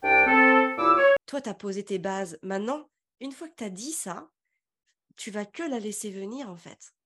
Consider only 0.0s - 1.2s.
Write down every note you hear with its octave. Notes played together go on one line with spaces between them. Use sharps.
C2 D4 G5
C4 A4
D#2 A#2 E4 D6 E6
C#5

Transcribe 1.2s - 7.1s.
Toi, tu as posé tes bases. Maintenant, une fois que tu as dit ça, tu vas que la laisser venir, en fait.